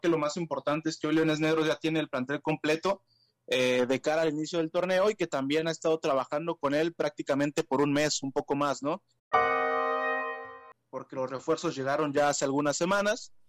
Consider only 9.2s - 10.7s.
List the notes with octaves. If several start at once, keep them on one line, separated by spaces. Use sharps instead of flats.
C4 A#4 D#5 F#5 D6